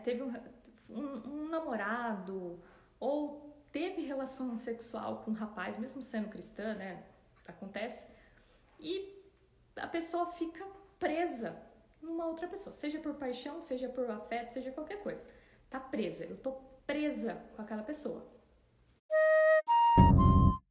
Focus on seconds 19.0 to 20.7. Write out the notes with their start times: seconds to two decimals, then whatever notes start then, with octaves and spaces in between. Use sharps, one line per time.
19.11 D#5
19.68 A#5
19.98 E1 C2 F#2
20.18 C6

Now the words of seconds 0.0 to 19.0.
Teve um, um, um namorado, ou teve relação sexual com um rapaz, mesmo sendo cristã, né? Acontece. E a pessoa fica presa numa outra pessoa, seja por paixão, seja por afeto, seja qualquer coisa. Tá presa. Eu tô presa com aquela pessoa.